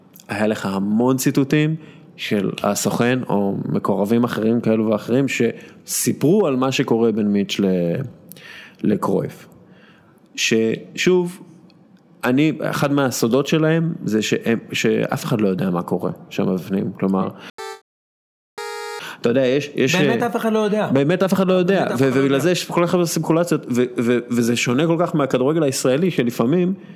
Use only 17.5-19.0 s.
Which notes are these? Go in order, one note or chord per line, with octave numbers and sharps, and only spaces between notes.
G4 A4
G#4 A#4